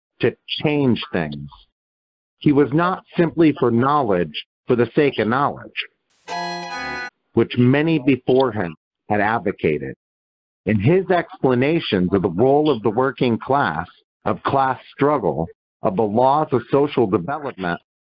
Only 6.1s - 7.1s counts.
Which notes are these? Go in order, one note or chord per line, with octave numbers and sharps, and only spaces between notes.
F3 F5 G#5 A5 B5 G6
D2 B3 C4 G#5